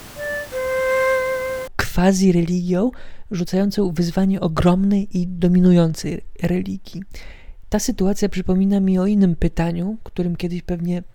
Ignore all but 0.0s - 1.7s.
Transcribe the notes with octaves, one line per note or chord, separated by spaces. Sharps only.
D5
C5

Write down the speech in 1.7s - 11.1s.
quasi-religią, rzucającą wyzwanie ogromnej i dominującej religii. Ta sytuacja przypomina mi o innym pytaniu, którym kiedyś pewnie